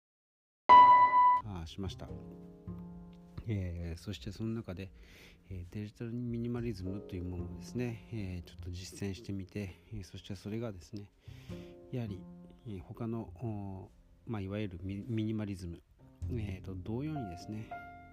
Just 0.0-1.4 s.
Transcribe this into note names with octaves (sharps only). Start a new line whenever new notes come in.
B5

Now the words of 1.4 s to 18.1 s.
しました、えー、そしてその中で、えデジタルミニマリズムというものをですね、え、ちょっと実践してみて、えそしてそれがですねやはり他の、まあ、いわゆるミニマリズム、えー、と同様にですね